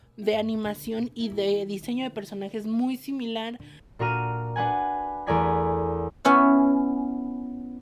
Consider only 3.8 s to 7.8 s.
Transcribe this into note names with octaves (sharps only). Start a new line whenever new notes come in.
A#2 D4 F#4 A#4 F6 D#7
D4 B4 F#5 G#5
E2 A3 A#4 D5 G#5 B6
B3 C#4 E4 F#5